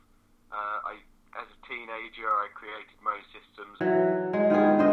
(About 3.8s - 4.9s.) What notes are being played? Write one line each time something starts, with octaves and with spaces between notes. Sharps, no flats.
E3 F#3
G#3
D#3 B3 F4 G#4
D3 C5 D#5 E5